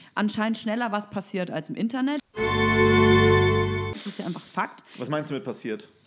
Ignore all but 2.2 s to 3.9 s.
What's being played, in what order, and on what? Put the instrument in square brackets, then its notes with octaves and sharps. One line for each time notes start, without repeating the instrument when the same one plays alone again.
[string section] G1 A3 F#4 C6 A6 C#7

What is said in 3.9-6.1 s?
Das ist ja einfach Fakt. Was meinst du mit passiert?